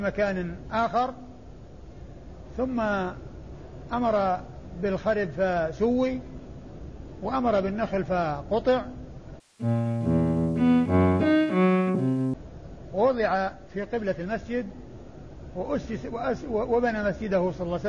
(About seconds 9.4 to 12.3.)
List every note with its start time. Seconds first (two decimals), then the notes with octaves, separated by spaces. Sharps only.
9.61 A#2
10.03 E2
10.57 B3
10.90 F#2
11.24 D#4
11.53 F#3
11.98 C3